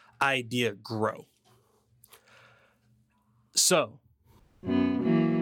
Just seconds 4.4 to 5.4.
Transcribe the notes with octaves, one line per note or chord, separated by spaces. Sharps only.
F#2 B3
E3 F#3 A#3